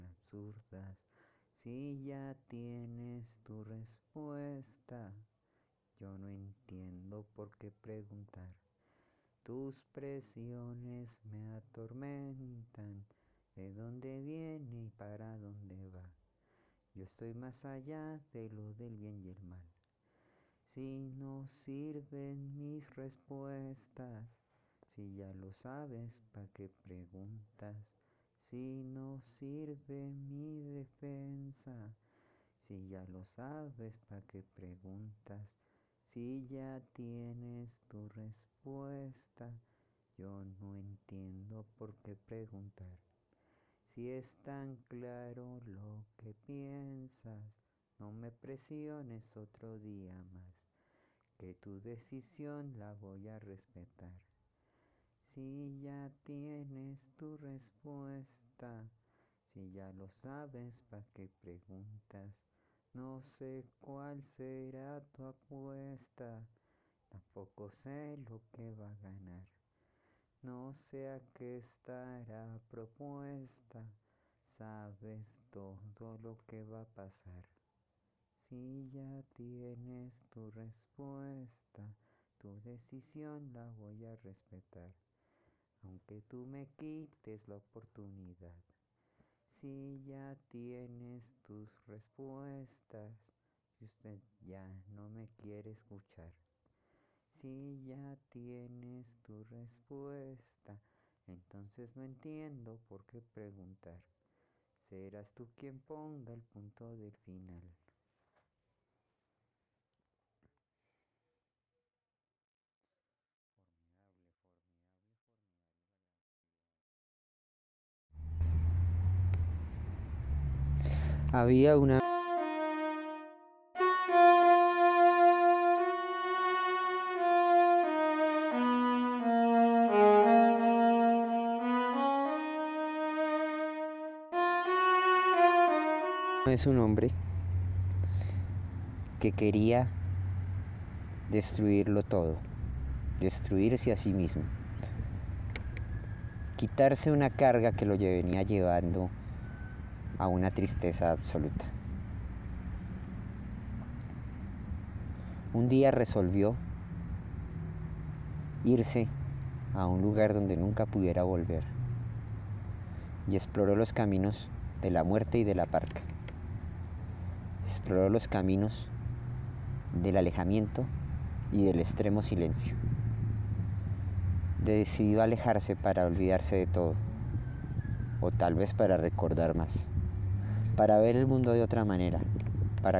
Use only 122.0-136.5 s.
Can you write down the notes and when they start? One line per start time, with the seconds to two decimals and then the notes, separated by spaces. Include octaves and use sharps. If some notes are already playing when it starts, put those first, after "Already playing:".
Already playing: F4
122.40 D#4
123.77 F#4
124.11 F4
124.44 F4
125.81 F#4
127.18 F4
127.85 D#4
128.54 B3
129.22 A#3
129.90 G#3
130.25 A#3
130.58 A#3
131.26 A#3
131.61 B3
131.95 C#4
132.29 D#4
134.33 F4
134.67 F#4
135.36 F4
135.70 D#4
136.04 F#4